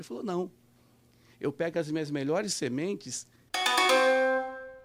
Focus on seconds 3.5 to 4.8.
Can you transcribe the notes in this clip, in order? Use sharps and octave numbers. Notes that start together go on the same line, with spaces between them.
F#4
B3
F#4
C4